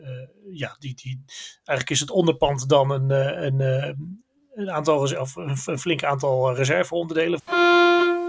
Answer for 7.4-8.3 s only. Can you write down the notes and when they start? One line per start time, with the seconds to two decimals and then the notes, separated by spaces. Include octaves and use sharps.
7.50 F4